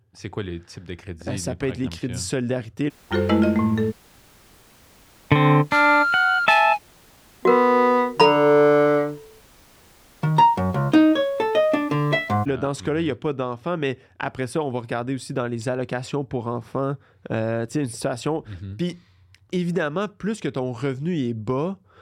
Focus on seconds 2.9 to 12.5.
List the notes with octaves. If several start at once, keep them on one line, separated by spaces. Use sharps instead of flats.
F#2 G3 F4 F#4 A4 C5
G#3 A3 E4 B4 D#5
F4 D#5
A2 A3
A4
D3 C4
D4 F6
F#5
E5 G#5 A5
B3 F#4 A#4
D3 A4 A#5 B5
D#3
A#5
F#2
C#2
D#4
C#5
A4
D#5
D4
D3
E5
G#2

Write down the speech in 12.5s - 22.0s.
Là, Ah, dans ce cas-là, il n'y a pas d'enfants, mais après ça, on va regarder aussi dans les allocations pour enfants. Euh, tu sais, une situation. Mhm. Puis, évidemment, plus que ton revenu est bas,